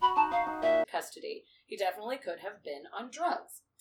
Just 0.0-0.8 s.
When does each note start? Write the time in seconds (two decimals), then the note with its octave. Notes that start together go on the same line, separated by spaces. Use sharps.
0.01 F#4 B5
0.16 D#4 A5
0.31 D#4 F5
0.47 D#4
0.62 A#2 E5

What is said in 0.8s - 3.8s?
custody. He definitely could have been on drugs.